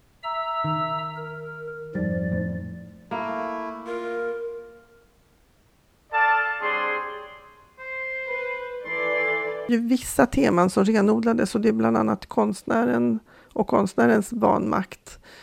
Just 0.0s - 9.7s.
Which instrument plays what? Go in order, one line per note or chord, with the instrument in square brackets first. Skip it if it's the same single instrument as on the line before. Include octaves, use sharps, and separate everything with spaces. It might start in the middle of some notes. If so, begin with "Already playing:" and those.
[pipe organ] E5 A#5 E6
[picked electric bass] D#3
[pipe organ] A#4
[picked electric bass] F2 G3 [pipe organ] G#2 F3 D5
[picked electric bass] F2 A2
[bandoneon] A3 E4 [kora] A#3
[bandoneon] F4 [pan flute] A#4
[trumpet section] A4 D5 F5 A5
G3 C4 D4 G#4 C#5 C6
[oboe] C5
[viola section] B4
[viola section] E3 A4 D5 [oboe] C6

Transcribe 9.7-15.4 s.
ju vissa teman som renodlades och det är bland annat konstnären och konstnärens vanmakt